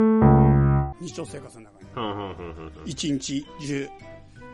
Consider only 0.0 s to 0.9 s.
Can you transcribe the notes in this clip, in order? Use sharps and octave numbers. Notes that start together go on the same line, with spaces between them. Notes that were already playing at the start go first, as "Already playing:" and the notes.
Already playing: A3
C#2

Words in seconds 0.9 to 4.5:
日常生活の中に。一日中。